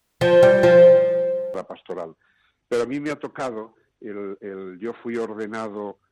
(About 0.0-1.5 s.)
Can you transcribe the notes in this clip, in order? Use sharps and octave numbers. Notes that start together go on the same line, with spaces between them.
F3
G3
F3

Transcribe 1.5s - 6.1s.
la pastoral. Pero a mí me ha tocado, el, el- yo fui ordenado